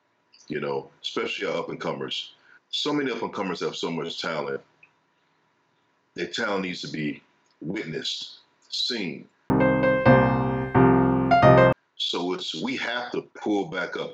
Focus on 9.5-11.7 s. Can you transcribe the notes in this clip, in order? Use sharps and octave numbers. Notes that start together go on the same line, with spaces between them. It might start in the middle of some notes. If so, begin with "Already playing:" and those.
Already playing: C2 C3 D#3 G3
C5
C5
C2 A#2 G3 C5
C2 C3 F3
F5
C2 C3 F3 D#5
C5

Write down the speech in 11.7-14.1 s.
So it's we have to pull back up.